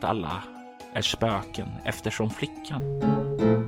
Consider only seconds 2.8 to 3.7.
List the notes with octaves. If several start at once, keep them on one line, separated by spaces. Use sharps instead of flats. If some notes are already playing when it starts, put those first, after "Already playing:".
Already playing: C#3
D2 D3 A3 C#4
A#2 F3 A3 E4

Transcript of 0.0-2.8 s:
alla är spöken eftersom flickan